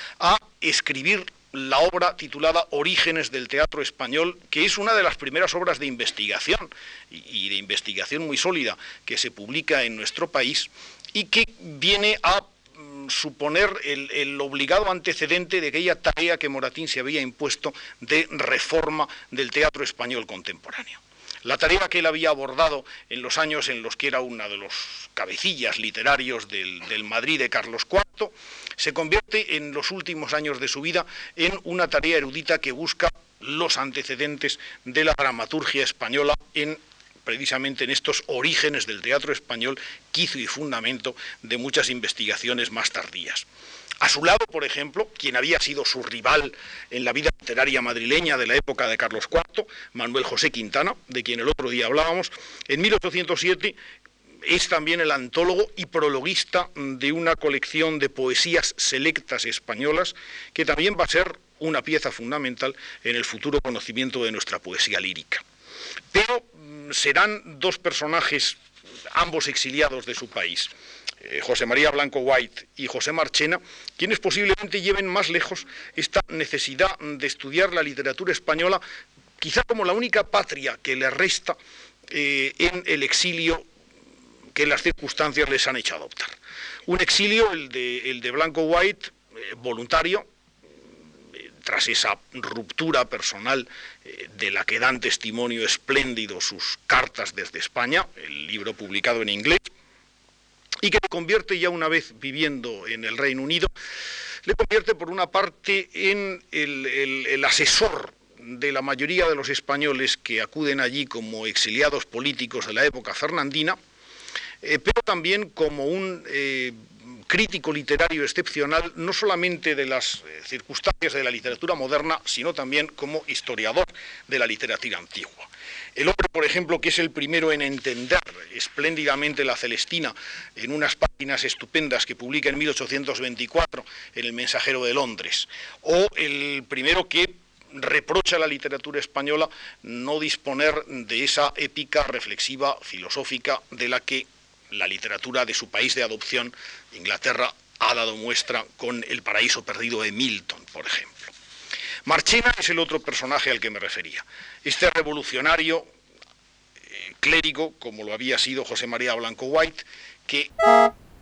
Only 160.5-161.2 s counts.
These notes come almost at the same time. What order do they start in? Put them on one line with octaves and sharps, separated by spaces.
E5 G#4 A#3